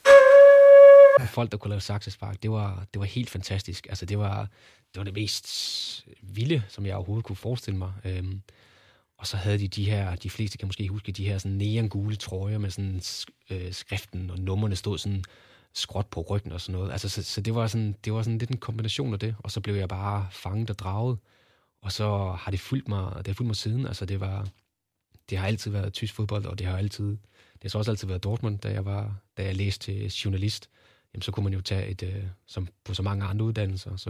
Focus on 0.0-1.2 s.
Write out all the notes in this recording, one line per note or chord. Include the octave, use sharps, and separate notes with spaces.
C#5
C5
C#5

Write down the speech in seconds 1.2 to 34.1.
Ja. Og folk, der kunne lave saksespark, det var, det var helt fantastisk. Altså, det var, det var det mest vilde, som jeg overhovedet kunne forestille mig. Øhm, og så havde de de her, de fleste kan måske huske, de her sådan neongule trøjer med sådan øh, skriften, og numrene stod sådan skråt på ryggen og sådan noget. Altså, så, så det, var sådan, det var sådan lidt en kombination af det, og så blev jeg bare fanget og draget. Og så har det fulgt mig, det har fulgt mig siden. Altså, det var, det har altid været tysk fodbold, og det har altid, det har så også altid været Dortmund, da jeg var, da jeg læste til journalist. Jamen, så kunne man jo tage et, øh, som på så mange andre uddannelser, så